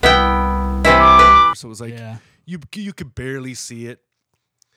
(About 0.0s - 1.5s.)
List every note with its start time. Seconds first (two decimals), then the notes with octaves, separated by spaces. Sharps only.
0.03 C2 B3 E4 G5
0.85 C3 E3 E4
1.00 D6
1.19 B4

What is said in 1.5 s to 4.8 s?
So it was like yeah. you you could barely see it.